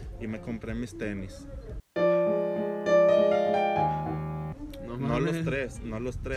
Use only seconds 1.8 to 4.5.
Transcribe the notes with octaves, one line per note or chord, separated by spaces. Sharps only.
F3 D5
G#3
G#3
F3 D5
D#5
G#3
F5
G#3
G5
D#2 G#5
D#2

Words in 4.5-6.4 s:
No, No los tres, no los O tres.